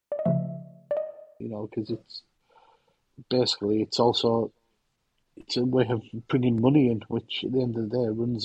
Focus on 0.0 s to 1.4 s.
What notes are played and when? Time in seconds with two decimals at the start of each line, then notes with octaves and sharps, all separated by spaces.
0.12 D5
0.19 D#5
0.25 C#3 F3 A3 E5
0.91 D5
0.97 D#5